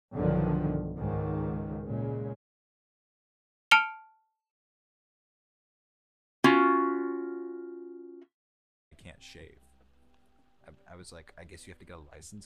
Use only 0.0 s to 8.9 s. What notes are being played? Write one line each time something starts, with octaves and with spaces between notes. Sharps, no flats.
B1 G2 D3 D#3 F3
C#2 G#2 D#3
A#2 C#3 G#3
A5 F6 C#7 D7 F7 G7
C#4 F4 F#4